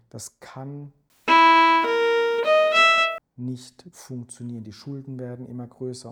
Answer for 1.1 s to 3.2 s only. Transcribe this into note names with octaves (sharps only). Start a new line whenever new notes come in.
E4
A#4
D#5
E5